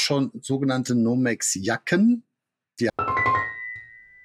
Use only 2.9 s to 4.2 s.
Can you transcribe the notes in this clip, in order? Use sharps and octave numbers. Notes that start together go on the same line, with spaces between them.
E6
C6
B6
C6
A#6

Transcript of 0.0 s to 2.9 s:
schon sogenannte Nomex-Jacken, die